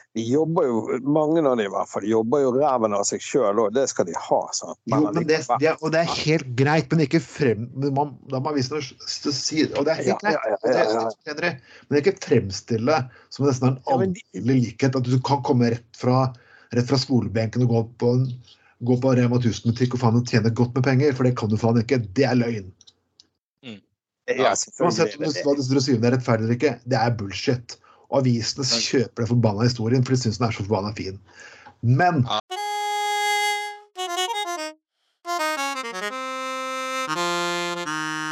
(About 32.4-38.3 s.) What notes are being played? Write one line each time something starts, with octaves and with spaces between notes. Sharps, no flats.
F#4
G#4
F#4
F4
F#4
A#4
G#4
F4
D#4
F4
D#4
C#4
C4
A#3
F#3
G#3
C4
D#3
F3
F3
D#3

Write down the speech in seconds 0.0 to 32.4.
de jobber jo, mange av de i hvert fall, de jobber jo ræven av seg sjøl òg. Det skal de ha. sant? Jo, men det, det, og det er helt greit, men ikke frem man, Da må man vise noe Og det er helt Ja, greit. ja, ja, ja, ja. Men ikke fremstille som nesten en Ja, alminnelig likhet. At du kan komme rett fra, rett fra skolebenken og gå på en gå på Rema 1000-butikk og faen tjene godt med penger, for det kan du faen ikke. Det er løgn. Ja, Uansett om selvfølgelig. du- hva du det syvende er rettferdig eller ikke, det er bullshit. Og avisene kjøper den forbanna historien, for de syns den er så forbanna fin. Men Ja.